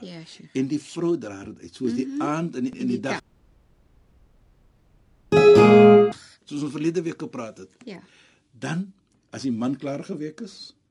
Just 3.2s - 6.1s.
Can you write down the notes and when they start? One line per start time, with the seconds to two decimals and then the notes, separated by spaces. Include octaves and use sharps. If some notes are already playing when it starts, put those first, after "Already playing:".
5.32 G#4 E5
5.55 A#2 G#3 A#3 G#4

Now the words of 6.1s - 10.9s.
dag. soos ons verlede week gepraat het. Ja. Dan as die man klaar gewerk is,